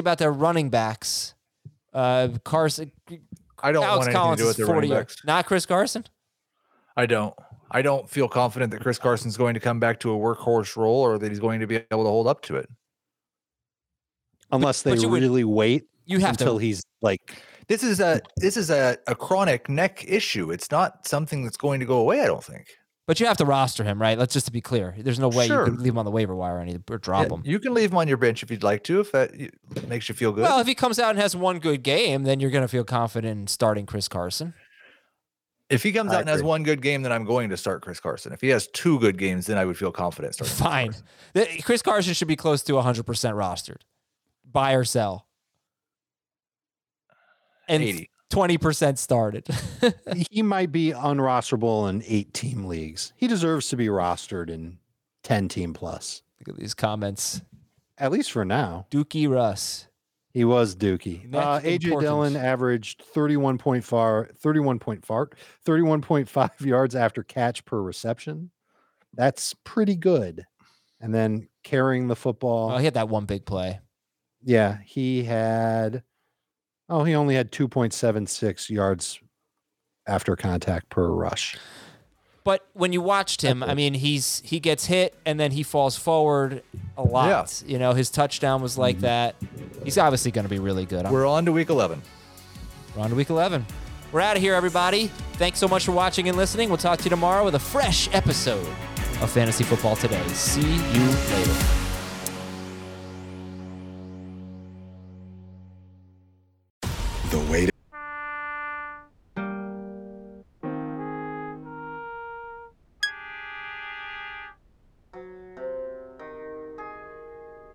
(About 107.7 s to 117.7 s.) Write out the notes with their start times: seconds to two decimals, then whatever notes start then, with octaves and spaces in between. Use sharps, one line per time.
107.95 D4
109.36 G3 A#3 G4
110.63 D#3 F3 C4
110.97 G#4
111.65 A#4
113.03 D4 G4 G#4 G#6
115.13 F#3
115.57 C3
116.19 D#3
116.78 G#4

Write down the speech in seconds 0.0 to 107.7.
you about their running backs. Uh, Carson, I don't Alex want anything Collins to do with is the running yards. backs. Not Chris Carson? I don't. I don't feel confident that Chris Carson's going to come back to a workhorse role or that he's going to be able to hold up to it. unless they but you would- really wait you have to- until he's like This is a this is a, a chronic neck issue. It's not something that's going to go away. I don't think. But you have to roster him, right? Let's just to be clear. There's no way Sure. you can leave him on the waiver wire or, any, or drop Yeah, him. You can leave him on your bench if you'd like to, if that makes you feel good. Well, if he comes out and has one good game, then you're going to feel confident in starting Chris Carson. If he comes I out and has one good game, then I'm going to start Chris Carson. If he has two good games, then I would feel confident starting. Fine. The- Chris Carson should be close to 100% rostered. Buy or sell. And 80. 20% started. he might be unrosterable in eight team leagues. He deserves to be rostered in 10 team plus. Look at these comments. At least for now. Dookie Russ. He was Dookie. Uh, AJ important. Dillon averaged 31 point far, 31 point fart, 31.5 yards after catch per reception. That's pretty good. And then carrying the football. Oh, he had that one big play. Yeah, he had. Oh, he only had 2.76 yards after contact per rush. But when you watched him, I mean, he's he gets hit and then he falls forward a lot. Yeah. You know, his touchdown was like mm-hmm. that. He's obviously going to be really good. We're on to week 11. We're on to week 11. We're out of here, everybody. Thanks so much for watching and listening. We'll talk to you tomorrow with a fresh episode of Fantasy Football Today. See you later. The wait